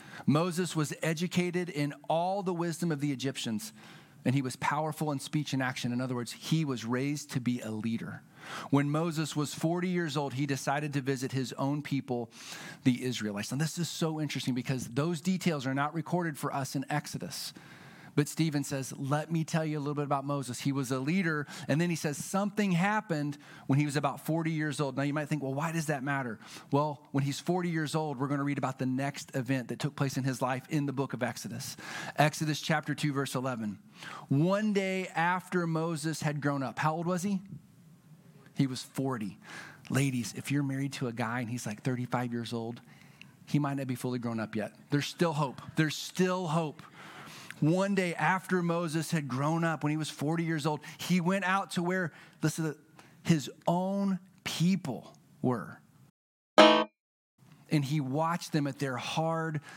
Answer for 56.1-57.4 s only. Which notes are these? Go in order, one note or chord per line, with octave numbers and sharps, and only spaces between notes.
E3 A3 D#4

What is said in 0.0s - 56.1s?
Moses was educated in all the wisdom of the Egyptians, and he was powerful in speech and action. In other words, he was raised to be a leader. When Moses was 40 years old, he decided to visit his own people, the Israelites. And this is so interesting because those details are not recorded for us in Exodus. But Stephen says, Let me tell you a little bit about Moses. He was a leader. And then he says, Something happened when he was about 40 years old. Now you might think, Well, why does that matter? Well, when he's 40 years old, we're going to read about the next event that took place in his life in the book of Exodus. Exodus chapter 2, verse 11. One day after Moses had grown up, how old was he? He was 40. Ladies, if you're married to a guy and he's like 35 years old, he might not be fully grown up yet. There's still hope. There's still hope. One day after Moses had grown up, when he was 40 years old, he went out to where, listen, his own people were.